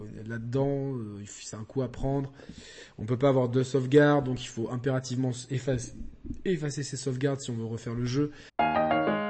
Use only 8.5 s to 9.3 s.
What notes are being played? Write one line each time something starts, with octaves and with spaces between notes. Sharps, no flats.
D#2 F5 G#5
D#2 D#5 G5
D#3 C#5 F5
G#3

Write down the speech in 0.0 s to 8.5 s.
là-dedans. euh, c'est un coup à prendre. On peut pas avoir deux sauvegardes, donc il faut impérativement effacer, effacer ces sauvegardes si on veut refaire le jeu.